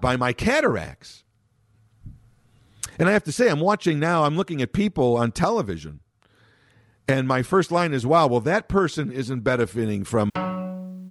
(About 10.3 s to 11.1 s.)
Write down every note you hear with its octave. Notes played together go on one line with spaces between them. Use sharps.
F#3